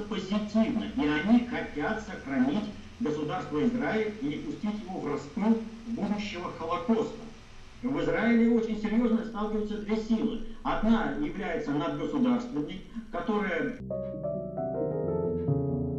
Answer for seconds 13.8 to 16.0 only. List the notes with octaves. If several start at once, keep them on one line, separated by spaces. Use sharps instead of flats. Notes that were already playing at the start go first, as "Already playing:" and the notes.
Already playing: C2
F#3 C#5 D#5
D#3
D5 E5
F#3
C3 E5 F#5
A#4 C5
D#3
G#4 A#4
F2 A4
E2 A4
C#3
E2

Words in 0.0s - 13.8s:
позитивно, и они хотят сохранить государство Израиль и не пустить его в распыл будущего Холокоста. В Израиле очень серьезно сталкиваются две силы. Одна является надгосударственной, которая